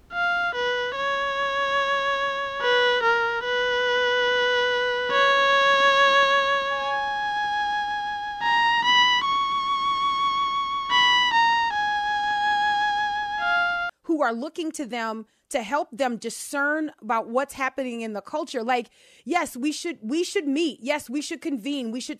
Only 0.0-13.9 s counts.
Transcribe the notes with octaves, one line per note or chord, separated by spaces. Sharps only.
F5
B4
C#5
B4
A#4
B4
C#5
G#5
A#5
B5
C#6
B5
A#5
G#5
F5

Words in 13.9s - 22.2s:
who are looking to them to help them discern about what's happening in the culture. Like, yes, we should, we should meet. Yes, we should convene. We should